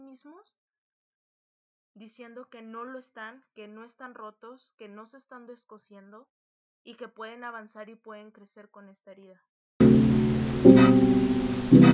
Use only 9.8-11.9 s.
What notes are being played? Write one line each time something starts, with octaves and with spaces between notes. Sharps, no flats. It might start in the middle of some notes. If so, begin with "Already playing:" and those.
Already playing: D2 C3 F#3 C4
B2 G3 C4 G4
C3 E3 G3 B3